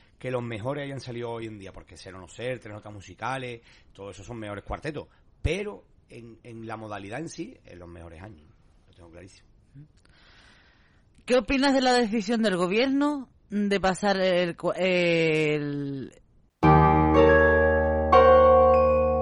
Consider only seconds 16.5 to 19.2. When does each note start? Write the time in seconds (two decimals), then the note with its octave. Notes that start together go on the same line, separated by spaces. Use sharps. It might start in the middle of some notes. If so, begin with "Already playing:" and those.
16.63 D#2 G4
17.14 A4 A#4 C#5
17.29 G#6
18.12 A#4 C5 F#5 C#6
18.74 D#7